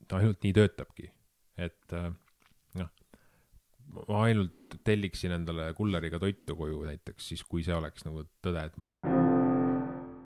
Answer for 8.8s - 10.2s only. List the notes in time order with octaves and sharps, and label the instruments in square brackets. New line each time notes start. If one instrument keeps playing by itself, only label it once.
[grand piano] F1 F2 D3 F3